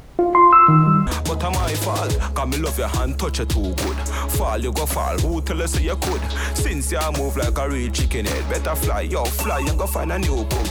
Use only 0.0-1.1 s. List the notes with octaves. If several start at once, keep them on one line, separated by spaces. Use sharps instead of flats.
F4
C6
E6
D#3
G3